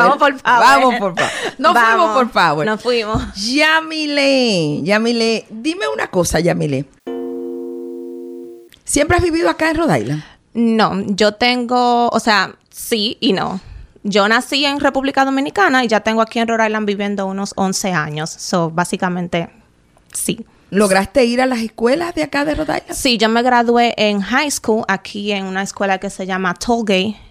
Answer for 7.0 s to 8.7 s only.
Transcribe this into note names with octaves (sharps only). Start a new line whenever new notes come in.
C4 F4 A#4